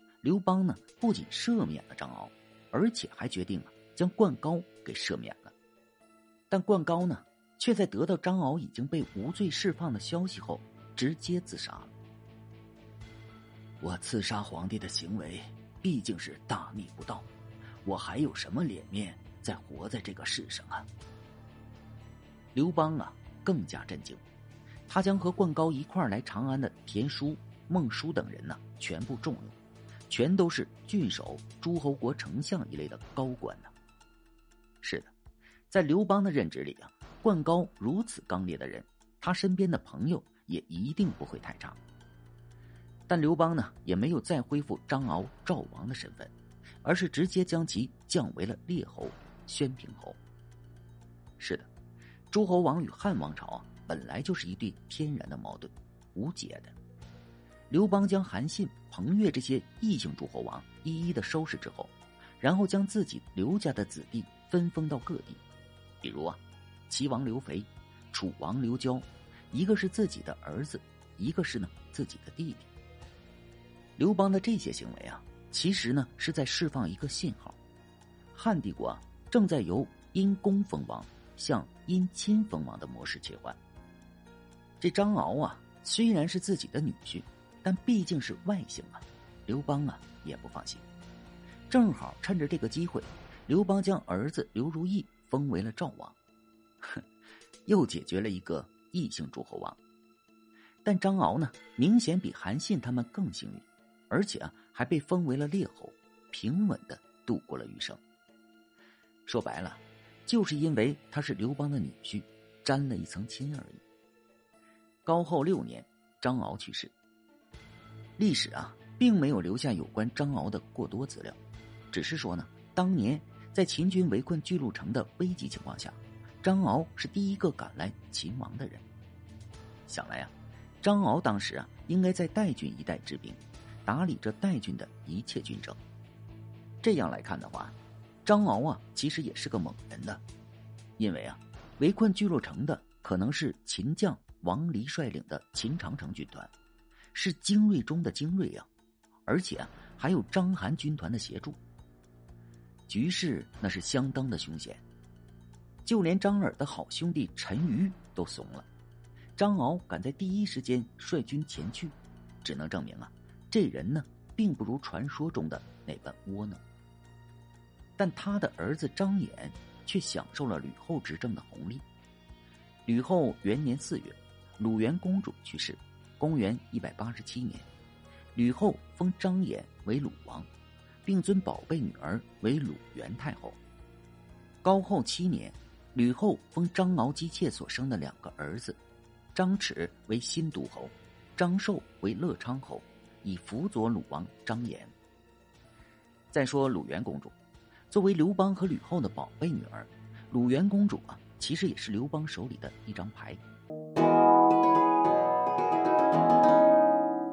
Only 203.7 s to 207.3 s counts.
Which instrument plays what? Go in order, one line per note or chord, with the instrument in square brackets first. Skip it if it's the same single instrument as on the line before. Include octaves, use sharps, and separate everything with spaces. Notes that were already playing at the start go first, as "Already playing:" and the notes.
Already playing: [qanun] D#3 A#3
E3 G#3 B3 F#4 A#4
B4
C#5
G#4 B4
B2 F#3 B3
G#4
F#4 A#4
E4 G#4
D#4 F#4
C#4 E4
E3 G#3 B3
B3
D#4
C#4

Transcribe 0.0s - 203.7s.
刘邦呢不仅赦免了张敖，而且还决定啊将灌高给赦免了。但灌高呢，却在得到张敖已经被无罪释放的消息后，直接自杀了。我刺杀皇帝的行为。毕竟是大逆不道，我还有什么脸面再活在这个世上啊？刘邦啊，更加震惊，他将和灌高一块来长安的田叔、孟叔等人呢，全部重用，全都是郡守、诸侯国丞相一类的高官呢。是的，在刘邦的认知里啊，灌高如此刚烈的人，他身边的朋友也一定不会太差。但刘邦呢，也没有再恢复张敖赵王的身份，而是直接将其降为了列侯、宣平侯。是的，诸侯王与汉王朝啊，本来就是一对天然的矛盾，无解的。刘邦将韩信、彭越这些异姓诸侯王一一的收拾之后，然后将自己刘家的子弟分封到各地，比如啊，齐王刘肥、楚王刘交，一个是自己的儿子，一个是呢自己的弟弟。刘邦的这些行为啊，其实呢是在释放一个信号：汉帝国啊正在由因公封王向因亲封王的模式切换。这张敖啊虽然是自己的女婿，但毕竟是外姓啊，刘邦啊也不放心。正好趁着这个机会，刘邦将儿子刘如意封为了赵王，哼，又解决了一个异姓诸侯王。但张敖呢，明显比韩信他们更幸运。而且啊，还被封为了列侯，平稳的度过了余生。说白了，就是因为他是刘邦的女婿，沾了一层亲而已。高后六年，张敖去世。历史啊，并没有留下有关张敖的过多资料，只是说呢，当年在秦军围困巨鹿城的危急情况下，张敖是第一个赶来秦王的人。想来啊。张敖当时啊，应该在代郡一带治兵，打理着代郡的一切军政。这样来看的话，张敖啊，其实也是个猛人的，因为啊，围困巨鹿城的可能是秦将王离率领的秦长城军团，是精锐中的精锐啊，而且还有章邯军团的协助。局势那是相当的凶险，就连张耳的好兄弟陈馀都怂了。张敖敢在第一时间率军前去，只能证明啊，这人呢，并不如传说中的那般窝囊。但他的儿子张衍却享受了吕后执政的红利。吕后元年四月，鲁元公主去世，公元一百八十七年，吕后封张衍为鲁王。并尊宝贝女儿为鲁元太后。高后七年，吕后封张敖姬妾所生的两个儿子，张弛为新都侯，张寿为乐昌侯，以辅佐鲁王张延。再说鲁元公主，作为刘邦和吕后的宝贝女儿，鲁元公主啊，其实也是刘邦手里的一张牌，